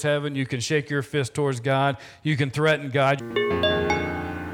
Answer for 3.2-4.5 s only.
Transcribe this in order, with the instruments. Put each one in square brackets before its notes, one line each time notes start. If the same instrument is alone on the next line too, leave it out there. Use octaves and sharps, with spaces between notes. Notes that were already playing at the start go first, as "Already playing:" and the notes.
Already playing: [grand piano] A#2
A#2
[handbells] G#4
[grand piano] F2 F3
[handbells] D#5
[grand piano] D#2 D#3
[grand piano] D3 [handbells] G#5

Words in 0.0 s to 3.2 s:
heaven. You can shake your fist towards God. You can threaten God.